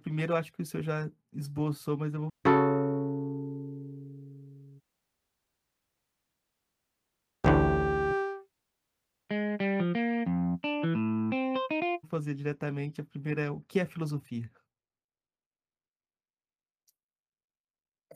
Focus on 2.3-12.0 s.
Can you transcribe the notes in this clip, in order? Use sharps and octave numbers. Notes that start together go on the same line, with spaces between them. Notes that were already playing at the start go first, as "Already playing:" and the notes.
C#3 F#4 A4
A1 D2 A2 G4
G#3
G3
F3
A#3
F2
D4
E3
A2
C4
C5
D#4
F4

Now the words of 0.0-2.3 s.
primeira eu acho que o senhor já esboçou, mas eu vou